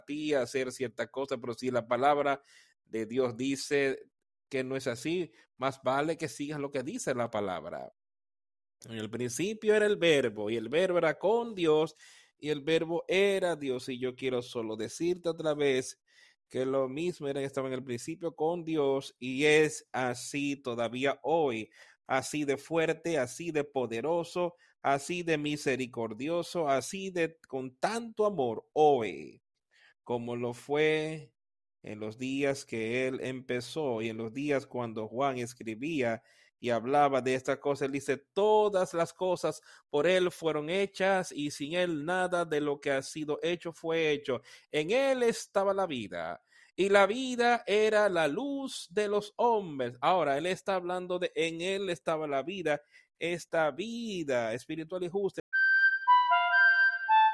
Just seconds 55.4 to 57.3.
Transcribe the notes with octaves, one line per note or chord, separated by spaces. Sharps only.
G6
B5
F5
G6
A5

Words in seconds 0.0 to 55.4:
ti hacer cierta cosa, pero si la palabra de Dios dice que no es así. Más vale que sigas lo que dice la palabra. En el principio era el verbo y el verbo era con Dios y el verbo era Dios. Y yo quiero solo decirte otra vez que lo mismo era que estaba en el principio con Dios y es así todavía hoy, así de fuerte, así de poderoso, así de misericordioso, así de con tanto amor hoy, como lo fue en los días que él empezó y en los días cuando Juan escribía y hablaba de esta cosa, él dice, todas las cosas por él fueron hechas y sin él nada de lo que ha sido hecho fue hecho. En él estaba la vida y la vida era la luz de los hombres. Ahora, él está hablando de en él estaba la vida, esta vida espiritual y justa.